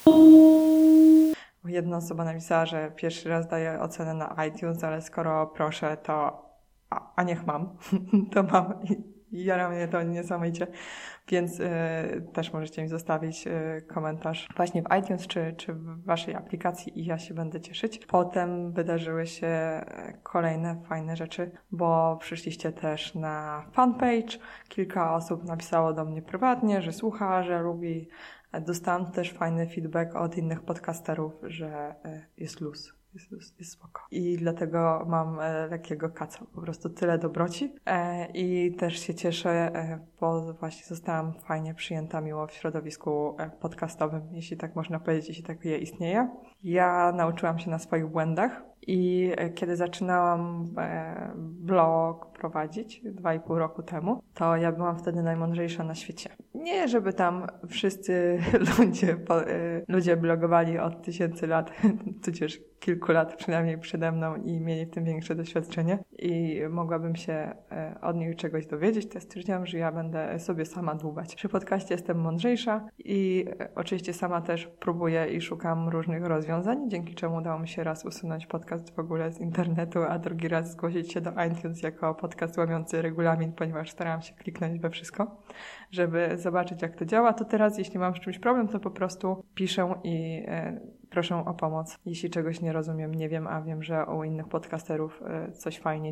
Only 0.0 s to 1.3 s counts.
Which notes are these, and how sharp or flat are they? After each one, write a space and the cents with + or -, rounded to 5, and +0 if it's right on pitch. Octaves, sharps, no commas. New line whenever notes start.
D#4 +25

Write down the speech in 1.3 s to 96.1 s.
Jedna osoba napisała, że pierwszy raz daje ocenę na iTunes, ale skoro proszę, to a, a niech mam, to mam i jara mnie to niesamowicie, więc y, też możecie mi zostawić y, komentarz właśnie w iTunes czy, czy w waszej aplikacji i ja się będę cieszyć. Potem wydarzyły się e, kolejne fajne rzeczy, bo przyszliście też na fanpage. Kilka osób napisało do mnie prywatnie, że słucha, że lubi. Dostałam też fajny feedback od innych podcasterów, że jest luz jest, jest, spoko. I dlatego mam e, lekkiego kaca, po prostu tyle dobroci. E, I też się cieszę, e, bo właśnie zostałam fajnie przyjęta miło w środowisku podcastowym, jeśli tak można powiedzieć, jeśli takie istnieje. Ja nauczyłam się na swoich błędach i e, kiedy zaczynałam e, blog prowadzić dwa i pół roku temu, to ja byłam wtedy najmądrzejsza na świecie. Nie, żeby tam wszyscy ludzie, ludzie blogowali od tysięcy lat, tudzież kilku lat przynajmniej przede mną i mieli w tym większe doświadczenie i mogłabym się od nich czegoś dowiedzieć, to stwierdziłam, że ja będę sobie sama dłubać. Przy podcaście jestem mądrzejsza i oczywiście sama też próbuję i szukam różnych rozwiązań, dzięki czemu udało mi się raz usunąć podcast w ogóle z internetu, a drugi raz zgłosić się do iTunes jako podcast łamiący regulamin, ponieważ starałam się kliknąć we wszystko, żeby zobaczyć jak to działa. To teraz, jeśli mam z czymś problem, to po prostu piszę i e, proszę o pomoc. Jeśli czegoś nie rozumiem, nie wiem, a wiem, że u innych podcasterów e, coś fajnie